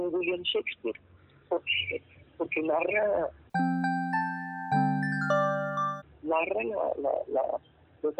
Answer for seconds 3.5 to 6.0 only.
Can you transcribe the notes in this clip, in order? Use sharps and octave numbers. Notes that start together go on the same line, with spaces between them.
F3 C4 G5 G6
G5 G6
A5 A6
D3 G3 C4 G5 G6
A6
G6
F6
D5 D6
D6